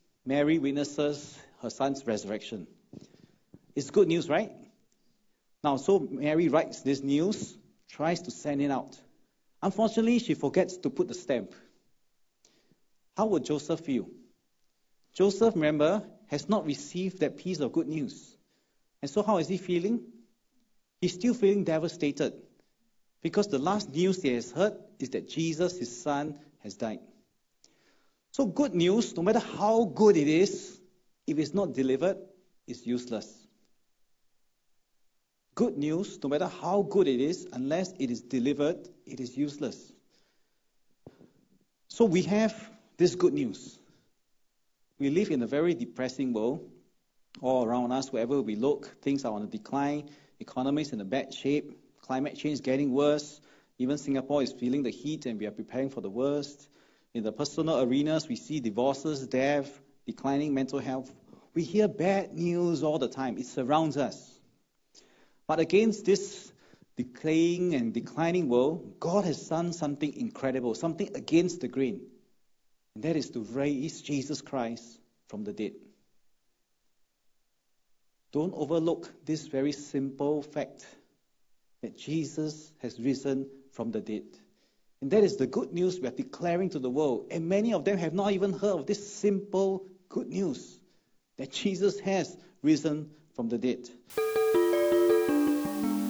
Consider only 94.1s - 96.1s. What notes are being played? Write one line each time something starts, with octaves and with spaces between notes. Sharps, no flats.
A4
A4
F4
D5
F4
A4
D4
D4
G#3
B3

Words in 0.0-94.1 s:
Mary witnesses her son's resurrection. It's good news, right? Now, so Mary writes this news, tries to send it out. Unfortunately, she forgets to put the stamp. How would Joseph feel? Joseph, remember, has not received that piece of good news. And so, how is he feeling? He's still feeling devastated because the last news he has heard is that Jesus, his son, has died. So good news, no matter how good it is, if it's not delivered, it's useless. Good news, no matter how good it is, unless it is delivered, it is useless. So we have this good news. We live in a very depressing world. All around us, wherever we look, things are on a decline, economy is in a bad shape, climate change is getting worse. Even Singapore is feeling the heat and we are preparing for the worst. In the personal arenas, we see divorces, death, declining mental health. We hear bad news all the time. It surrounds us. But against this decaying and declining world, God has done something incredible, something against the grain. And that is to raise Jesus Christ from the dead. Don't overlook this very simple fact that Jesus has risen from the dead. And that is the good news we are declaring to the world. And many of them have not even heard of this simple good news that Jesus has risen from the dead.